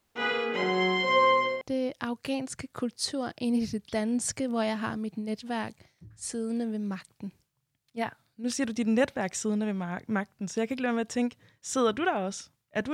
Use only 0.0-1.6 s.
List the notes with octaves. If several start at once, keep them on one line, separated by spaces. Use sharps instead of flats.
A#3 G#4 B4
F#3 C6
B2 C5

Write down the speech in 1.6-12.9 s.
det afghanske kultur ind i det danske, hvor jeg har mit netværk siddende ved magten. Ja, nu siger du dit netværk siddende ved magten, så jeg kan ikke lade med at tænke, sidder du der også? Er du